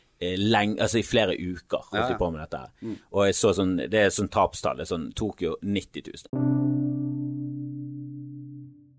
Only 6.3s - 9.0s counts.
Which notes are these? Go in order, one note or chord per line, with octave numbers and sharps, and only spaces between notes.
C3 D4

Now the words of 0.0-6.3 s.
Eh, Lenge, altså I flere uker holdt Ja, de ja. på med dette. her Og jeg så sånn, Det er sånn tapstall. Det er sånn Tokyo 90 000.